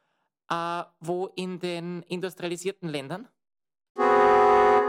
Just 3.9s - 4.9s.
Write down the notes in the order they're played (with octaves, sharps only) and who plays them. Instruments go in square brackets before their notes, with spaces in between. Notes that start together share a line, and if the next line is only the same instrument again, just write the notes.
[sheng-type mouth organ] B3 C4 F#4 G#4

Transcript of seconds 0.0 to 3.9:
äh, wo in den industrialisierten Ländern